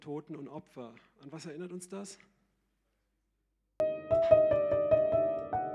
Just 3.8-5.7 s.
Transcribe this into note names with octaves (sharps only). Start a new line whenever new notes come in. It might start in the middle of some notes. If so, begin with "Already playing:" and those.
Already playing: D#5
E5
D#5
D5
D5
D#5
E5
F#5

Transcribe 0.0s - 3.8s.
Toten und Opfer. An was erinnert uns das?